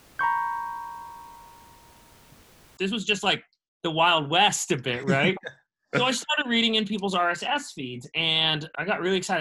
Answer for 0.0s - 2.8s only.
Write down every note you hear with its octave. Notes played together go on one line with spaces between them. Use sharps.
A#5 B5 C#6 G6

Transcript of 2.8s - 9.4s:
This was just like the Wild West a bit, right? so I started reading in people's RSS feeds, and I got really excited.